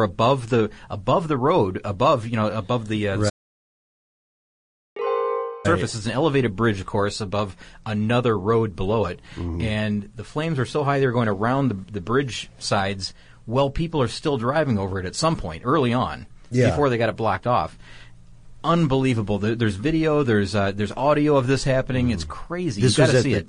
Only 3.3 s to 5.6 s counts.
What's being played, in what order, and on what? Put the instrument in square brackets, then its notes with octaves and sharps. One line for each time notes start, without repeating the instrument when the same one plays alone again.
[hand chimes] G#4
A#4
C6
C5
G5